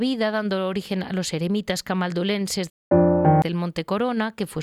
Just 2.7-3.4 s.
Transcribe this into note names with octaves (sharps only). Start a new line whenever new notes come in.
F2 D4
D#3